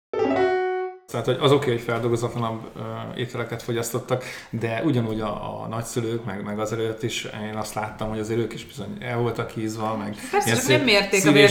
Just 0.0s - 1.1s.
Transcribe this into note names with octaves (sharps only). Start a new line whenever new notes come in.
A4
G4
C#4
E5
F#4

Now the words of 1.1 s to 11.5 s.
Tehát hogy az oké, hogy feldolgozatlanabb uh, ételeket fogyasztottak, de ugyanúgy a, a nagyszülők, meg, meg azelőtt is én azt láttam, hogy azért ők is bizony el voltak hízva, meg Persze, csak szép nem mérték a szívés-